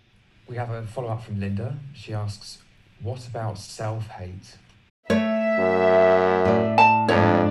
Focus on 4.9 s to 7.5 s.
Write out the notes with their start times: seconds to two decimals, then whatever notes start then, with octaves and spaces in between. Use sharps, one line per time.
5.10 A3 C#5 E5
5.59 F#2
6.45 A2 D5
6.78 A5
7.08 F2 G#2 D4 C#5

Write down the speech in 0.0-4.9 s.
We have a follow up from Linda. She asks, What about self hate?